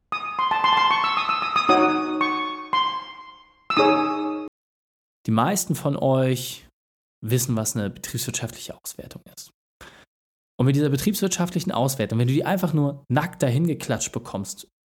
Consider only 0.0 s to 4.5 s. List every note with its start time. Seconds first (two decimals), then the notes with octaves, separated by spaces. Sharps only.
0.12 D#6
0.39 C6
0.51 A5
0.64 C6
0.73 A5
0.77 C6
0.91 C#6
1.04 E6
1.17 D#6
1.29 E6
1.42 D#6
1.56 D#6
1.69 D#4 F#4 C#5 D#6
2.21 C#6
2.73 C6
3.70 E6
3.77 D#4 G#4 C#5 D#6